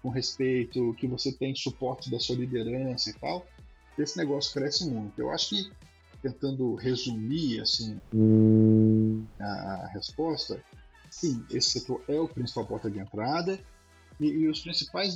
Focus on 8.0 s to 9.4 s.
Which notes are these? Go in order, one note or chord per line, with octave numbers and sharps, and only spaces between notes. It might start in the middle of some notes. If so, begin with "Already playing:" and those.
A2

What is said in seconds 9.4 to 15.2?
a, resposta, sim, esse setor é o principal porta de entrada e, e os principais